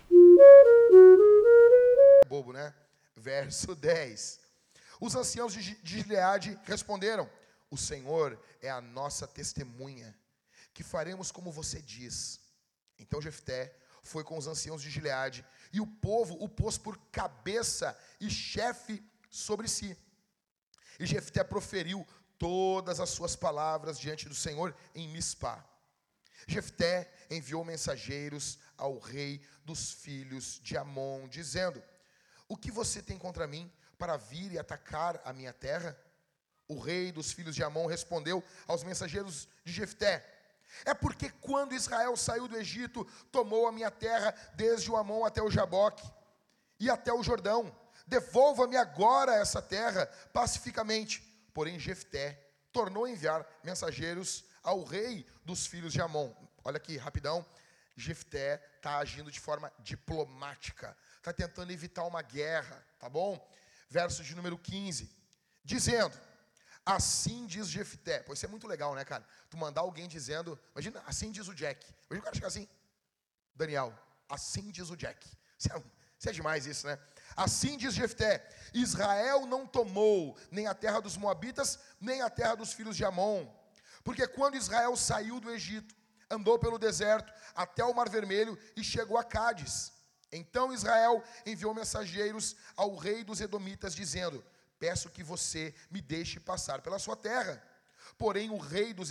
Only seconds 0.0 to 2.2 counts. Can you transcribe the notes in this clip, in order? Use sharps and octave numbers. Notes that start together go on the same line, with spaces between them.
F4
C#5
A#4
F#4
G#4
A#4
B4
C#5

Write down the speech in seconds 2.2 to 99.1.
bobo, né? Verso 10. Os anciãos de Gileade responderam: O Senhor é a nossa testemunha, que faremos como você diz. Então Jefté foi com os anciãos de Gileade, e o povo o pôs por cabeça e chefe sobre si. E Jefté proferiu todas as suas palavras diante do Senhor em Mispá. Jefté enviou mensageiros ao rei dos filhos de Amon, dizendo: O que você tem contra mim para vir e atacar a minha terra? O rei dos filhos de Amon respondeu aos mensageiros de Jefté: É porque quando Israel saiu do Egito, tomou a minha terra desde o Amon até o Jaboque e até o Jordão. Devolva-me agora essa terra pacificamente. Porém, Jefté tornou a enviar mensageiros ao rei dos filhos de Amon. Olha aqui, rapidão. Jefté está agindo de forma diplomática, está tentando evitar uma guerra, tá bom? Verso de número 15, dizendo: Assim diz Jefté. Pois isso é muito legal, né, cara? Tu mandar alguém dizendo, imagina, assim diz o Jack. Imagina o cara chegar assim, Daniel, assim diz o Jack. Isso é, isso é demais isso, né? Assim diz Jefté: Israel não tomou nem a terra dos Moabitas, nem a terra dos filhos de Amon. Porque quando Israel saiu do Egito, andou pelo deserto até o Mar Vermelho e chegou a Cádiz. Então Israel enviou mensageiros ao rei dos Edomitas, dizendo: Peço que você me deixe passar pela sua terra. Porém, o rei dos